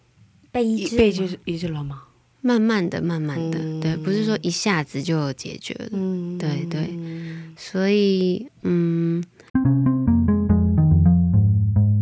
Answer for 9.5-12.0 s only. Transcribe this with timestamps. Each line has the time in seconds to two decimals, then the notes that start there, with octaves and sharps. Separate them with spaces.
9.55 C4
9.65 C3 C#4
9.86 C4
10.07 F2 A#3
10.28 G#3
10.49 F2 G#3
10.78 D#3
10.91 F2
11.06 F3
11.33 G#2
11.76 G#2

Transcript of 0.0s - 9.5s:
被医治吗？被治医治了吗？慢慢的、慢慢的，嗯对，不是说一下子就有解决了。嗯对对所以，嗯，